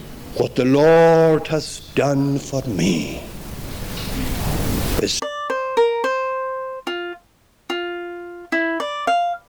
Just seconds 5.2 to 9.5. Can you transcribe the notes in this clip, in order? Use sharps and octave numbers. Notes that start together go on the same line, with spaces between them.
D5
C5
A#4
C5
F4
F4
E4
D5
F5